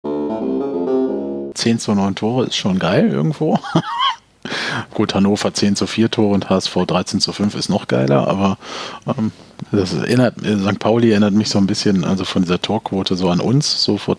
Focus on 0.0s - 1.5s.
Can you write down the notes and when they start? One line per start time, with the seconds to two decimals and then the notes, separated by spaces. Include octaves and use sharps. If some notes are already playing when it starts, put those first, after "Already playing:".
0.04 D2
0.29 A2
0.40 C2
0.59 C#3
0.73 F2
0.86 C3
1.07 C#2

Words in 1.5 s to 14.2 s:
10 zu 9 Tore ist schon geil irgendwo. Gut, Hannover 10 zu 4 Tore und HSV 13 zu 5 ist noch geiler, aber ähm, das erinnert, St. Pauli erinnert mich so ein bisschen, also von dieser Torquote so an uns, so vor